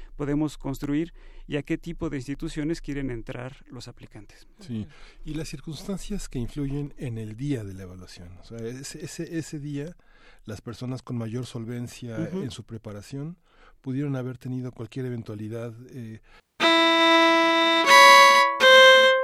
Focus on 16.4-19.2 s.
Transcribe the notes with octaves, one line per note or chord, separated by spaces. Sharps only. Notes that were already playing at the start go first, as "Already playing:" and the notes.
E4
C#5 B5
C5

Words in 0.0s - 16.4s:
podemos construir y a qué tipo de instituciones quieren entrar los aplicantes. Sí, y las circunstancias que influyen en el día de la evaluación. O sea, ese, ese, ese día, las personas con mayor solvencia en su preparación pudieron haber tenido cualquier eventualidad eh,